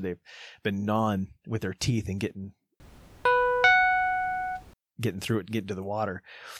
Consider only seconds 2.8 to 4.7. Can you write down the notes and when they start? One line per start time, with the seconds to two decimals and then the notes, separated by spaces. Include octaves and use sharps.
3.25 B4
3.64 F#5